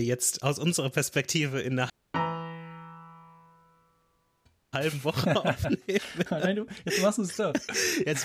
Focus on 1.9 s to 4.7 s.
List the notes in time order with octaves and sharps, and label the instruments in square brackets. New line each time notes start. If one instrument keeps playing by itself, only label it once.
[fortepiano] E3 A#5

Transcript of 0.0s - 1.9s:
jetzt aus unserer Perspektive in einer